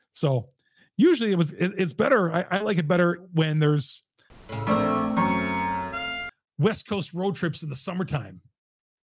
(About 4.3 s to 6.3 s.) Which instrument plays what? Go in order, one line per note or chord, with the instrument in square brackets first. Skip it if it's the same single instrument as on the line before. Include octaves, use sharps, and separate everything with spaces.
[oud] A2 C#3
[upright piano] A#1 [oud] A3 C4 A#4 [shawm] E5
[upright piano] F#2 [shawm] C#6
[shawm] F5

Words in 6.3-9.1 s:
West Coast road trips in the summertime.